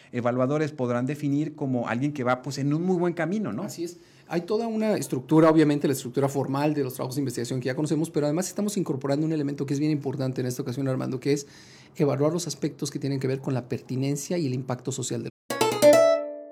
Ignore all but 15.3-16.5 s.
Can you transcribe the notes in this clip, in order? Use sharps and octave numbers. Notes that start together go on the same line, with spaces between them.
C#4
A4
G#4
D4
E5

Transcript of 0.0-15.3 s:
evaluadores podrán definir como alguien que va pues en un muy buen camino, ¿no? Así es. Hay toda una estructura, obviamente la estructura formal de los trabajos de investigación que ya conocemos, pero además estamos incorporando un elemento que es bien importante en esta ocasión, Armando, que es evaluar los aspectos que tienen que ver con la pertinencia y el impacto social de